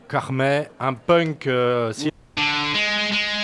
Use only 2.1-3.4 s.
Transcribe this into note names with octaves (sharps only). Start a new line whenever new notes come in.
D3
G#3
G#3